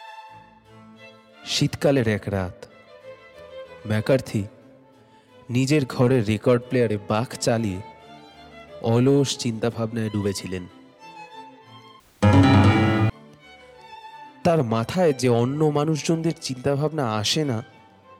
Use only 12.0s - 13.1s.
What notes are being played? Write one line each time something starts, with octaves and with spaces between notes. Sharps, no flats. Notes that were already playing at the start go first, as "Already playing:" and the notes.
G#2
C#3
C3
G#2
A2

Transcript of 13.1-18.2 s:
তার মাথায় যে অন্য মানুষজনদের চিন্তাভাবনা আসে না,